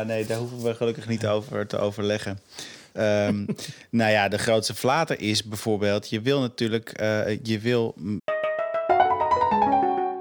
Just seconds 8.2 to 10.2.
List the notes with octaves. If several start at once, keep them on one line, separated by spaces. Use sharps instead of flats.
D#5
D#5
E5
E5
F#4 F5
F#5
A4
B5
D#5 A#5
B5
B4 A#5
G#3 A5
G#5
C#4
G5
F#4
F#4